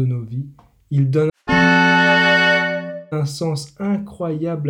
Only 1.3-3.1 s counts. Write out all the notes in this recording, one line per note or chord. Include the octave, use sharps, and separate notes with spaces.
F3 C4 F#4 A4 D5